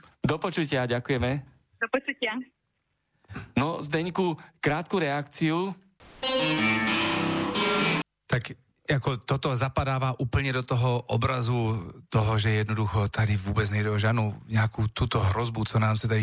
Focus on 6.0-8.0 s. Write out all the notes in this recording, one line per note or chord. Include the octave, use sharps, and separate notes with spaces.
C4
D#3
A2
G2 E3
G3 G#3
D3 E3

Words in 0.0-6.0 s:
Do počutia, ďakujeme. Do počutia. No, Zdeňku, krátku reakciu.